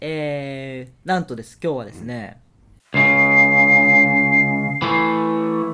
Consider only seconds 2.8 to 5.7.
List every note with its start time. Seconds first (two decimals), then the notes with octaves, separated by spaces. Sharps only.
2.94 C#2 C#3 C7
4.82 E3 A3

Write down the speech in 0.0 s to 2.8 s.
えー、なんとです、今日はですね、